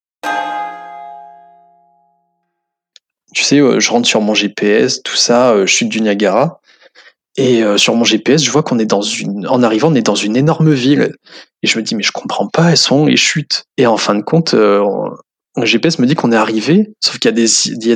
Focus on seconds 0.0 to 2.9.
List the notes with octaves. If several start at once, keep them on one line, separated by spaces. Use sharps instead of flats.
F3 F4 G#4